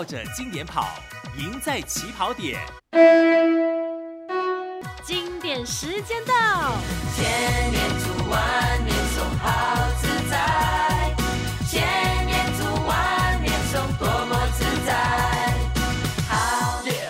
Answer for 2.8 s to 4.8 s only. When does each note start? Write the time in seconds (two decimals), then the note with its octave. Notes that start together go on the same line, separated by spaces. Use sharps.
2.95 E4
4.29 F#4